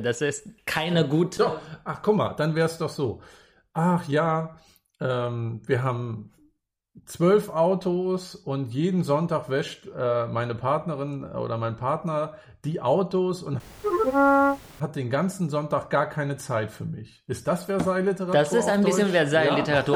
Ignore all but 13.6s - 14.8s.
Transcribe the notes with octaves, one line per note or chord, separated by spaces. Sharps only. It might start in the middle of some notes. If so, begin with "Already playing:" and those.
G#4
F4
A4
C4
C#4